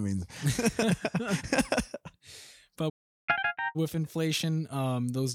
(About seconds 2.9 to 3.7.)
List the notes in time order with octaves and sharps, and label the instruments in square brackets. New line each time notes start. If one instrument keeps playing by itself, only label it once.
[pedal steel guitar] F5 G#5
G5
F5 G#5
G5 A#5